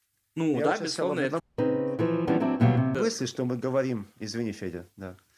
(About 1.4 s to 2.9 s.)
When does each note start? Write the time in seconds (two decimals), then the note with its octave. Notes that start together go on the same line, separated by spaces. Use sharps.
1.58 C#3 C4 D#4 B4
1.99 E3 F3 B4
2.27 E3 F3 G3 B3 C#4 D4
2.40 F#3 C4 D4 E4
2.60 D#2 B2 F#3 G3 F5
2.77 C3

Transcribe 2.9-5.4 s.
мысли, что мы говорим, извини, Федя, да.